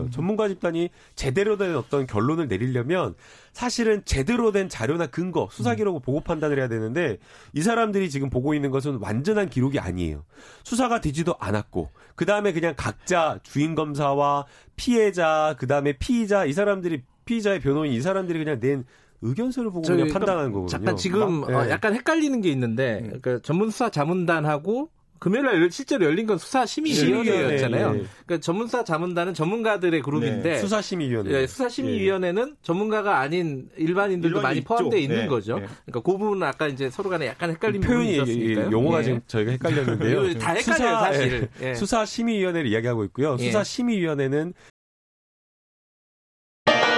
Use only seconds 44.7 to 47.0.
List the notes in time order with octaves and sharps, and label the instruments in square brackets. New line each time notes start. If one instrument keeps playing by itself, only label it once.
[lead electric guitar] A#3 [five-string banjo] D#4 D5
[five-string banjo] B4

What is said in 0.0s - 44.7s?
음. 전문가 집단이 제대로 된 어떤 결론을 내리려면 사실은 제대로 된 자료나 근거, 수사 기록을 음. 보고 판단을 해야 되는데 이 사람들이 지금 보고 있는 것은 완전한 기록이 아니에요. 수사가 되지도 않았고 그 다음에 그냥 각자 주인 검사와 피해자 그 다음에 피의자 이 사람들이 피의자의 변호인 이 사람들이 그냥 낸 의견서를 보고 그냥 판단하는 거거든요. 잠깐 지금 막, 네. 약간 헷갈리는 게 있는데 그러니까 전문수사 자문단하고 금요일 날 실제로 열린 건 수사심의위원회였잖아요. 네, 네. 그러니까 전문사 자문단은 전문가들의 그룹인데 네, 수사심의위원회. 네, 수사심의위원회는 네. 전문가가 아닌 일반인들도 일반인 많이 포함되어 있는 네, 거죠. 네. 그러니까 그 부분은 아까 이제 서로 간에 약간 헷갈린 표현이 있었으니까요. 용어가 지금 저희가 헷갈렸는데요. 다 헷갈려요, 사실. 예. 수사심의위원회를 이야기하고 있고요. 예. 수사심의위원회는